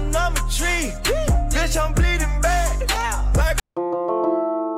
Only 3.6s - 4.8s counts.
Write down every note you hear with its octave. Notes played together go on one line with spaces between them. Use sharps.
F3
F3
A3
E4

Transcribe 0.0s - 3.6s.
number three. Bitch, I'm bleeding bad. Like